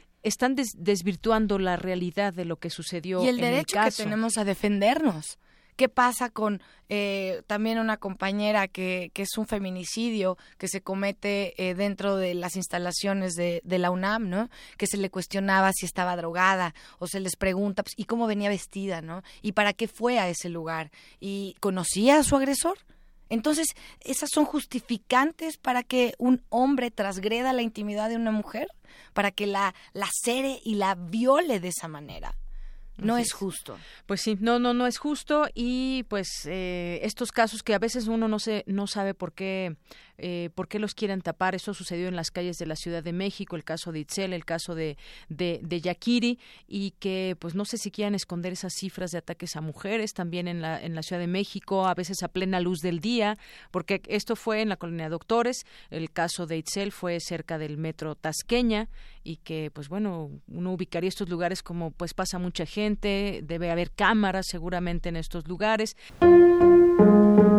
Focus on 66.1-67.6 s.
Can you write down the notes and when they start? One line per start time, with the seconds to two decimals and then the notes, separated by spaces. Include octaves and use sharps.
66.22 F4
66.61 F4
66.99 G#3
67.38 G#3